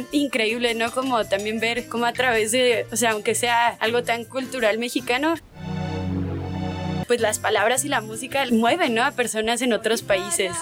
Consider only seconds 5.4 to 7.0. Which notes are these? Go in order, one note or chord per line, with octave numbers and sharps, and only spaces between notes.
F#2 D#3 F#3 F#5 A5
F#2 C#3 E3
F#2 D#3 F#3 F#5 A5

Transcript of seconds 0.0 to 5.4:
increíble, ¿no? Como también ver cómo a través de, o sea, aunque sea algo tan cultural mexicano,